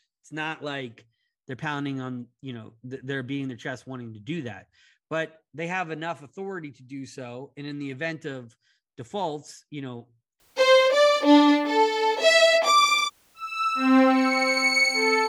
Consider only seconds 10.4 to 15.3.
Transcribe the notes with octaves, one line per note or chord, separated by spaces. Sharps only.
C5
D5
D4
A4
E5
D6
E6
C4
C#7
A4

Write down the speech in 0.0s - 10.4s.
It's not like they're pounding on, you know, th- they're beating their chest wanting to do that. But they have enough authority to do so. And in the event of defaults, you know,